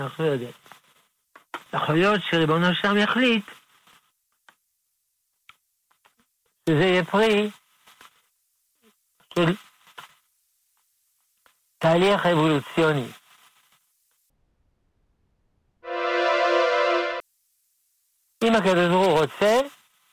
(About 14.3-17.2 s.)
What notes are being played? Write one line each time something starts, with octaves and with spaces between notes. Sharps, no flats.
F4 B4 C5 D5 E5 F5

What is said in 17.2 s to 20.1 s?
אם הקדוש ברוך הוא רוצה,